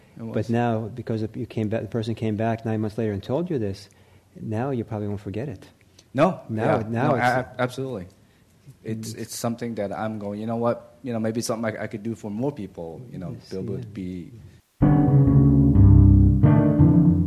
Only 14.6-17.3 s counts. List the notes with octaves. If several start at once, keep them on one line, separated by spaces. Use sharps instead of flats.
D3 G3 B3 C#4
C#3
D2 C#3
C2 G2
D3 D#3 A3 D4
F2 D3 E3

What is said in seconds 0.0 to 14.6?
But now, because you came back, the person came back nine months later and told you this, now you probably won't forget it. No, now, yeah, now no, absolutely it's it's something that I'm going. You know what? You know, maybe something I, I could do for more people. You know, be able to be